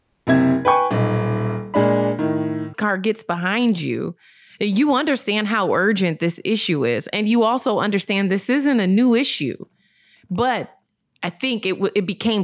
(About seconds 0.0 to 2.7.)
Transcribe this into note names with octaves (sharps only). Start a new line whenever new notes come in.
F#1 C3 C4 E5 G#6
B4 G5 G#5 C#6
D#1 B1
A#2 G#3 D4 B5
A2 D#3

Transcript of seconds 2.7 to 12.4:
car gets behind you you understand how urgent this issue is. And you also understand this isn't a new issue but i think it it became